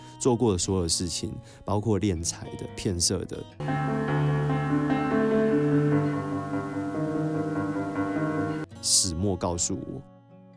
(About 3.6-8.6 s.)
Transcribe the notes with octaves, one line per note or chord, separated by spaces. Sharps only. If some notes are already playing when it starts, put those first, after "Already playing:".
Already playing: D2
C4
A3
D2
D2
C4
D3
C4
A3
A3
D3
D3
G2
G2
G2
G2
G2
D#3
D#3
G2
G2
G2
G2
D#3
G2